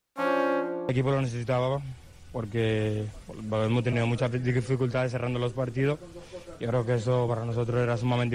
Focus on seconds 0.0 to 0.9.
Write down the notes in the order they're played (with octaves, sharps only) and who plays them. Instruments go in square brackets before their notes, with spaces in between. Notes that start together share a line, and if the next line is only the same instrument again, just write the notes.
[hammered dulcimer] F3 D4 [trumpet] C#4 [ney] C5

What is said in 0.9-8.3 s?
equipo lo necesitaba porque hemos tenido muchas dificultades cerrando los partidos. Yo creo que eso para nosotros era sumamente